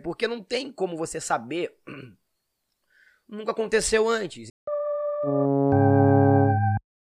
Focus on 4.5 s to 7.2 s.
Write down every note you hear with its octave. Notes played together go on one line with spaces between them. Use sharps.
D5
C#3
G#2 G5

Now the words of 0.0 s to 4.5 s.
Porque não tem como você saber nunca aconteceu antes.